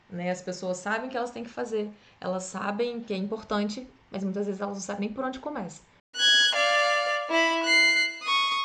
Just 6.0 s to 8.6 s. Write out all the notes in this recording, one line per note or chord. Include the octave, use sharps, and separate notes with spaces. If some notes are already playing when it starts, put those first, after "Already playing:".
F#6 G#6
D5 F5
E4 B5
F#6 C7
C#6 D#6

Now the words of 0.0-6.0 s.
Né? As pessoas sabem o que elas têm que fazer, elas sabem que é importante mas muitas vezes elas não sabem nem por onde começa.